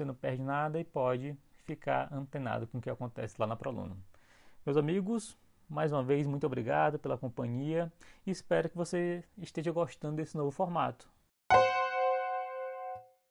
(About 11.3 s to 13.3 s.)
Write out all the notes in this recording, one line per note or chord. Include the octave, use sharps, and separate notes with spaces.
C5 F#5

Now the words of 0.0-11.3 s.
não perde nada e pode ficar antenado com o que acontece lá na Proluno. Meus amigos, mais uma vez, muito obrigado pela companhia e espero que você esteja gostando desse novo formato